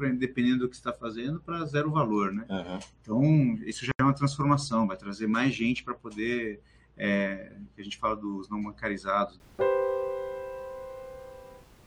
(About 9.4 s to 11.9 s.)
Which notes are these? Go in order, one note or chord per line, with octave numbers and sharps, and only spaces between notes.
G4 B4 C5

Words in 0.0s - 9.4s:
dependendo do que está fazendo, para zero valor, né? Aham, Então, isso já é uma transformação, vai trazer mais gente para poder, é, que a gente fala dos não bancarizados,